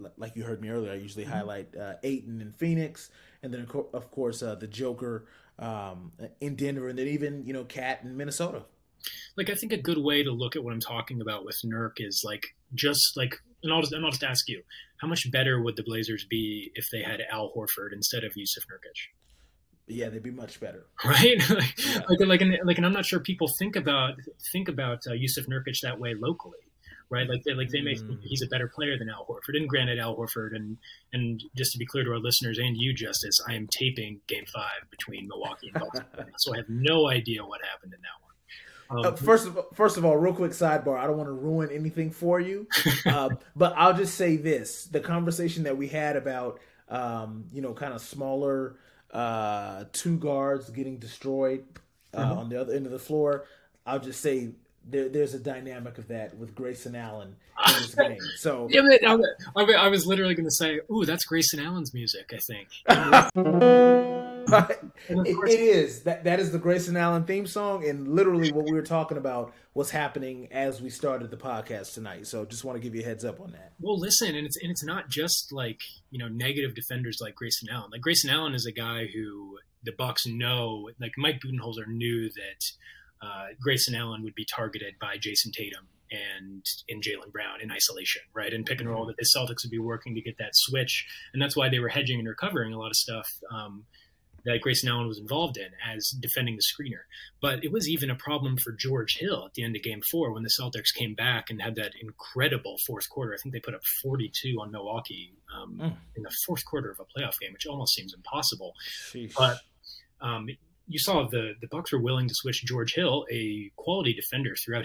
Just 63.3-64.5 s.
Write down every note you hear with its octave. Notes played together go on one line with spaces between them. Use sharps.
F#3
D#3
F3
B3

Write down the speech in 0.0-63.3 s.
like you heard me earlier, I usually mm-hmm. highlight uh, Ayton in Phoenix, and then of course uh, the Joker um, in Denver, and then even you know Cat in Minnesota. Like I think a good way to look at what I'm talking about with Nurk is like just like and I'll just and I'll just ask you, how much better would the Blazers be if they had Al Horford instead of Jusuf Nurkic? Yeah, they'd be much better, right? like, yeah. like, like, and, like, and I'm not sure people think about think about uh, Jusuf Nurkic that way locally, right? Like, they, like they make mm. he's a better player than Al Horford. And granted, Al Horford, and and just to be clear to our listeners and you, Justus, I am taping Game Five between Milwaukee and Baltimore, so I have no idea what happened in that one. Um, uh, first of first of all, real quick sidebar. I don't want to ruin anything for you, uh, but I'll just say this: the conversation that we had about um, you know kind of smaller uh, two guards getting destroyed uh, mm-hmm. on the other end of the floor. I'll just say there, there's a dynamic of that with Grayson Allen in this game. So yeah, I, I, was literally going to say, "Ooh, that's Grayson Allen's music." I think